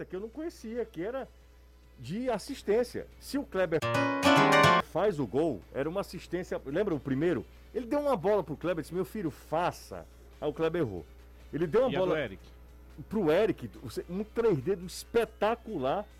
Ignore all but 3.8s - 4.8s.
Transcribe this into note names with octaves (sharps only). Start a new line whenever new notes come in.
A#2
C#4 B4 D#5
B3 C#4 D4 E4 F4
D#3 G3 G#3
C5 D5 F#5 A#5
F3 A3 A#3 F4 F#4 C5